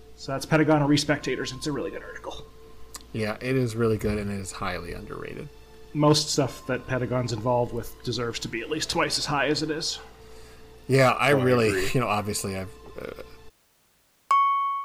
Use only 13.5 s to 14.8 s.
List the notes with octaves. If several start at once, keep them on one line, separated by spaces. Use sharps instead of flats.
C#6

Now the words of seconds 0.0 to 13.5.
So that's Pedagon and Respectators. It's a really good article. Yeah, it is really good and it is highly underrated. Most stuff that Pedagon's involved with deserves to be at least twice as high as it is. Yeah, I oh, really, I you know, obviously I've uh,